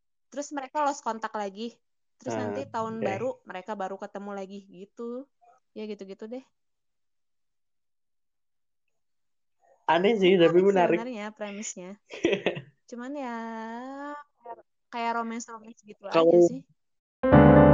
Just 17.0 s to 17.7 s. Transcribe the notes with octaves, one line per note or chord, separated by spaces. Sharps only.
C4
D#2 D3 G#3 B3 D4
C4
D4